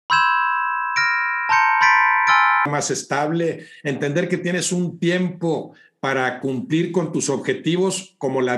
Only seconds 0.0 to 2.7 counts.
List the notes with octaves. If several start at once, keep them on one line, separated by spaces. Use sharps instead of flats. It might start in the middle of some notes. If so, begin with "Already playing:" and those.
B5 C6 E6 G6 G#6 E7
F6 A#6 D7
A5 A#5 C6 G6 C#7
B5 C6 G6 A6 B6 D7
G#5 C6 E6 F6 A6 D7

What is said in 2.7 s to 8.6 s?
más estable, entender que tienes un tiempo para cumplir con tus objetivos, como la